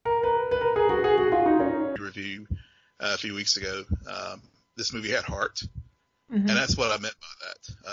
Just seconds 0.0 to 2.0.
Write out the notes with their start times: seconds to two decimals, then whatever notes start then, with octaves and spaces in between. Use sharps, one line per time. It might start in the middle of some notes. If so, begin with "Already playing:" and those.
0.05 A#4
0.23 B4
0.51 B4
0.61 A#4
0.76 G#4
0.89 F#4
1.04 G#4
1.18 F#4
1.32 F4
1.46 D#4
1.60 C#4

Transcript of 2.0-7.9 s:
review uh, a few weeks ago, um, this movie had heart, mm-hmm. and that's what I meant by that.